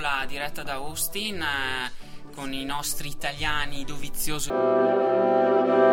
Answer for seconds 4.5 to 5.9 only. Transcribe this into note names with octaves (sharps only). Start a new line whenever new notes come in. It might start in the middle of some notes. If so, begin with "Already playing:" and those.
Already playing: B2 G3 C4 E4
B2 G3 C4 E4
B2 G3 C4 E4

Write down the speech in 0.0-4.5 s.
la diretta da Austin eh, con i nostri italiani Dovizioso